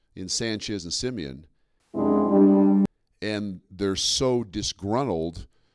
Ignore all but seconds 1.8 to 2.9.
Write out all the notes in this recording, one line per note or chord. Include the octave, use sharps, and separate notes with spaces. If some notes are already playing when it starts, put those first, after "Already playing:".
F#2 C3 G#3 C4 D4 E4
G3 D4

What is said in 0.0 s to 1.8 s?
in Sanchez and Siemian,